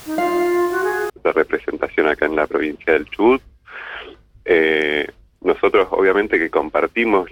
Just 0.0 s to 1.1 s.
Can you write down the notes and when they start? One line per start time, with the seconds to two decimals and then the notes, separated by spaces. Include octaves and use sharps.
0.06 D#4
0.17 F4 F5
0.71 F#4
0.84 G#4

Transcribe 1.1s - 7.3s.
la representación acá en la provincia del Chubut. Eh, nosotros obviamente que compartimos